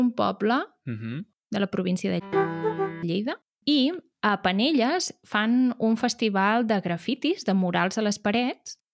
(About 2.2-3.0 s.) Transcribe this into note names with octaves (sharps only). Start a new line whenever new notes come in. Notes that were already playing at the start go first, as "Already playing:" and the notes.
Already playing: G3
E3 G4
A4
G4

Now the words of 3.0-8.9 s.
Lleida, i a Penelles fan un festival de grafitis, de murals a les parets,